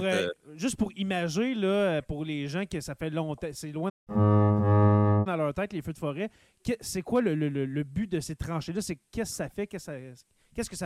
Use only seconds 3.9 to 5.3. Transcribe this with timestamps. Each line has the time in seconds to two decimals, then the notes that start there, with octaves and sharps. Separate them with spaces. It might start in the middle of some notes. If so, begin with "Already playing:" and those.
4.11 G#2
4.62 G#2